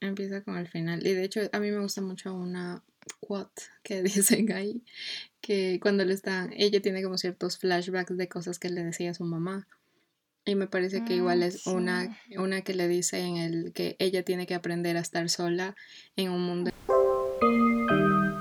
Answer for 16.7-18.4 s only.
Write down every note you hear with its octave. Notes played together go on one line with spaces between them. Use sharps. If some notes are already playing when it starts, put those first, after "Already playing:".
G4 C5 D5 E5
A#3 D5 D#6 C7
D#3 G3 E5 D#6 G6